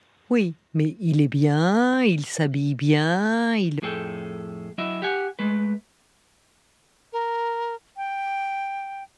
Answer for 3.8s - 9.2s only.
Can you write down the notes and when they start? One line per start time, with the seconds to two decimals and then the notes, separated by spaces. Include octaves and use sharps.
3.82 F2 A2 G#4 A4 G5
4.78 F#3 E4 D#5 E5
5.02 G4 F#5 G#5
5.39 G#3 A3 B4
7.13 A#4
7.97 G5